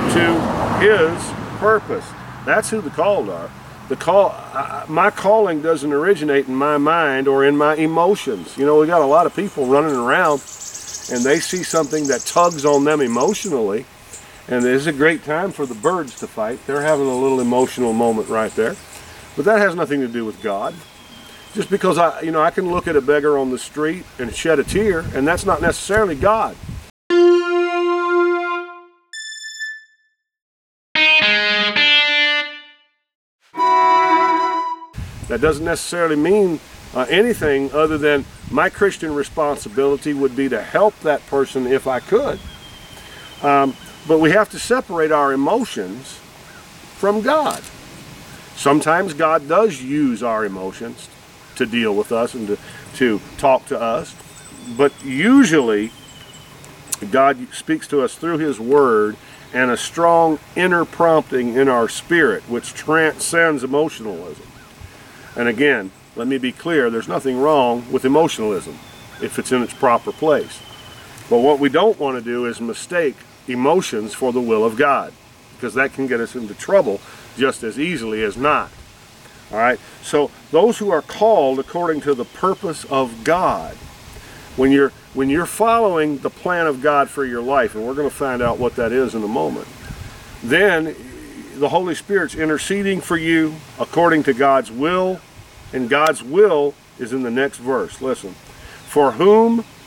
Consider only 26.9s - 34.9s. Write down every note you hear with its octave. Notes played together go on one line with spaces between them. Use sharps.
F4
A6
D#4
G#3
D4
E4 F#4 B5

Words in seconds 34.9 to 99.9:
That doesn't necessarily mean uh, anything other than my Christian responsibility would be to help that person if I could. Um, but we have to separate our emotions from God. Sometimes God does use our emotions to deal with us and to, to talk to us. But usually, God speaks to us through His Word and a strong inner prompting in our spirit, which transcends emotionalism. And again, let me be clear, there's nothing wrong with emotionalism if it's in its proper place. But what we don't want to do is mistake emotions for the will of God because that can get us into trouble just as easily as not. All right? So those who are called according to the purpose of God, when you're when you're following the plan of God for your life, and we're going to find out what that is in a moment, then the Holy Spirit's interceding for you according to God's will and God's will is in the next verse. Listen. For whom